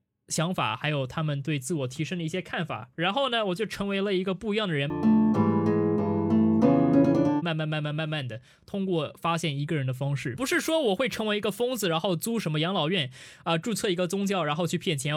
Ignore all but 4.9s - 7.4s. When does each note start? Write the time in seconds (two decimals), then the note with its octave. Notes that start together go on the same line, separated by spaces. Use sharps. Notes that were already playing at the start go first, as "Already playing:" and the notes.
Already playing: F2 D3
5.03 A3
5.34 G#2 E3 G3
5.66 G#3
5.98 G2 E3
6.30 A3
6.62 F2 C#3 E3 B3
6.93 C#4
7.04 C#4
7.15 D4
7.25 D3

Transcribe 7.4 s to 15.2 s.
慢慢、慢慢、慢慢的，通过发现一个人的方式，不是说我会成为一个疯子，然后租什么养老院啊，注册一个宗教，然后去骗钱。